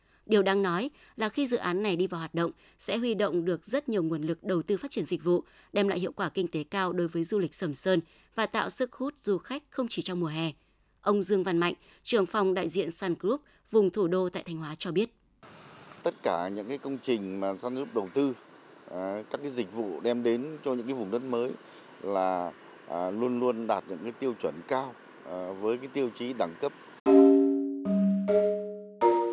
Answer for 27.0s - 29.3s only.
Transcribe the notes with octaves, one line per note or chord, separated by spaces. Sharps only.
C#4 G4 D#5 F5
G3
G#4 D#5
F4 A#4 D5 A#5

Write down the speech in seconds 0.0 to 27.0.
Điều đáng nói là khi dự án này đi vào hoạt động sẽ huy động được rất nhiều nguồn lực đầu tư phát triển dịch vụ, đem lại hiệu quả kinh tế cao đối với du lịch Sầm Sơn và tạo sức hút du khách không chỉ trong mùa hè. Ông Dương Văn Mạnh, trưởng phòng đại diện Sun Group vùng thủ đô tại Thanh Hóa cho biết. Tất cả những cái công trình mà Sun Group đầu tư, à, các cái dịch vụ đem đến cho những cái vùng đất mới là à, luôn luôn đạt những cái tiêu chuẩn cao à, với cái tiêu chí đẳng cấp